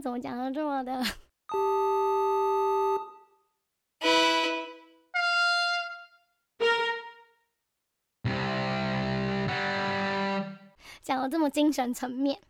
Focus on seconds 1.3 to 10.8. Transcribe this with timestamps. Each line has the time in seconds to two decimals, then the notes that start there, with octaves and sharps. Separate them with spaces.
1.49 G4 A5 D#6
4.02 E4 B4
5.15 F5
6.61 A#4
8.25 C2 C3
9.48 G3 F#5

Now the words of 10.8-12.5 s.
讲的这么精神层面？